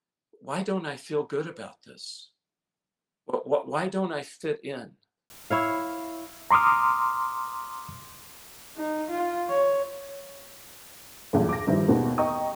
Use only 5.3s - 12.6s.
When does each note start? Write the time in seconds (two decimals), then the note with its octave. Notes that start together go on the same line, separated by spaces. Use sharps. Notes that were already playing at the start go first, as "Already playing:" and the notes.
5.50 E4 C#5 F5
6.51 A#5 C6 D6 D#6 F6
8.77 D#4
9.10 F4
9.49 C#5
11.33 B1 E2 G2 A#2
11.49 D6 A#6
11.67 G2 D#3 F3 G3 E4
11.88 D#2 B2 D#3 G#3 A#3
12.18 D#5 G5 A#5 C#6 D#6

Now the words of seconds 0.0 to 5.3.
why don't I feel good about this? What, what, why don't I fit in?